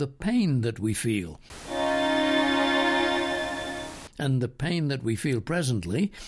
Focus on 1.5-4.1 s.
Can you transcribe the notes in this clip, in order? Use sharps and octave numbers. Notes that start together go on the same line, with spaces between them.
C#4 D#4 F4 A6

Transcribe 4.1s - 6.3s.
And the pain that we feel presently